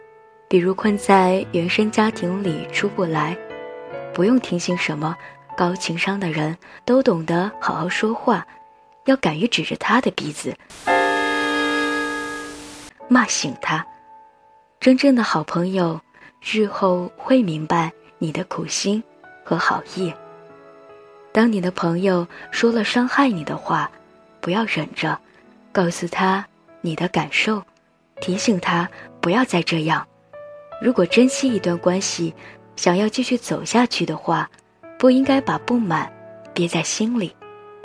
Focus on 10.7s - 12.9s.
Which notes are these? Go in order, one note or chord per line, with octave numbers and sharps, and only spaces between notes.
D4 G4 G#4 A#4 C5 F5 A5